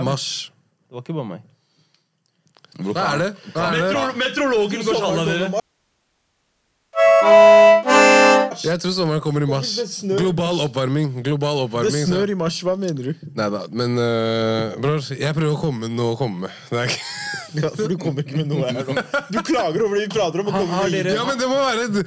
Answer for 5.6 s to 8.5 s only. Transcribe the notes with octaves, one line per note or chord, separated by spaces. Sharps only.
C#5 E5
G#3 E4
G#3 C4 D4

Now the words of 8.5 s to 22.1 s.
Jeg tror sommeren kommer i mars. Det snør. Global oppvarming. Global Det oppvarming. Det snør i mars, hva mener du? Nei da, men uh, bror, jeg prøver å komme med noe å komme med. Det er ikke... Ja, for du kommer ikke med noe her nå. Du klager over det vi prater om. og kommer Har med dere- Ja, men det må være,